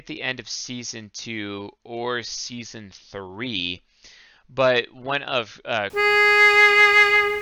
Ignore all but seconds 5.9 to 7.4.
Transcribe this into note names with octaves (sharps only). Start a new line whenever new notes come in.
G#4